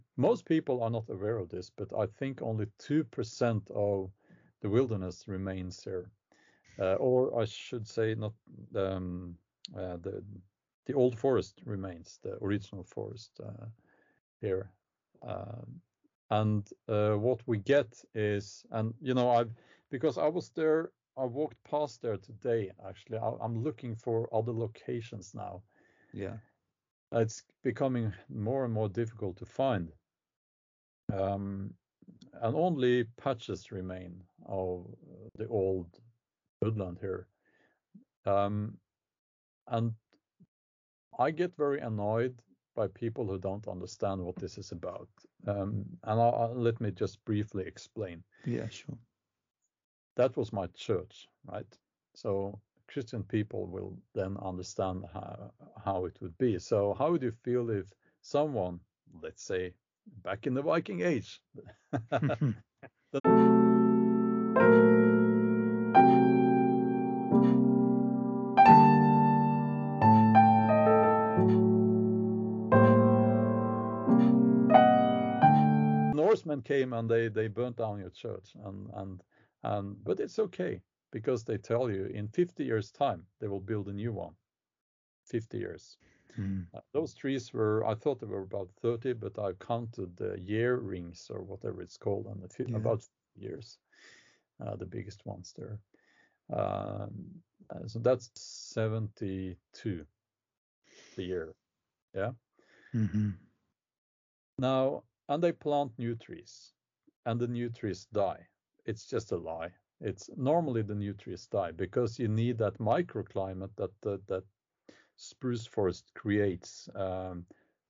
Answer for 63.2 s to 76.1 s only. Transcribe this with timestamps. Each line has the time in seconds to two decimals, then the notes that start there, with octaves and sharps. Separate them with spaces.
63.24 C3 F#3 A3 A4
64.56 C5
64.60 A#2 F#3 A3 A#4
65.95 C3 F#3 A3 G5
67.31 C3 G3 A#3
68.57 G5
68.66 D3 G3 A#3 A5
70.01 A2 A3 A5
70.35 G5
70.69 D#5
70.86 A4
71.03 A4
71.36 A2 F#3 A3
72.72 A2 G3 A#3 C5
74.07 C3 G3 A#3
74.70 D#5
74.74 F#5
75.42 D3 A3 G5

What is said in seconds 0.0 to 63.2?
most people are not aware of this, but I think only two percent of the wilderness remains here, uh, or I should say, not um, uh, the the old forest remains, the original forest uh, here. Um, and uh, what we get is, and you know, I've because I was there, I walked past there today. Actually, I, I'm looking for other locations now. Yeah. It's becoming more and more difficult to find, um, and only patches remain of the old woodland here. Um, and I get very annoyed by people who don't understand what this is about. Um, and I'll, I'll- let me just briefly explain. Yeah. Sure. That was my church, right? So Christian people will then understand how, how it would be. So how would you feel if someone, let's say back in the Viking age, the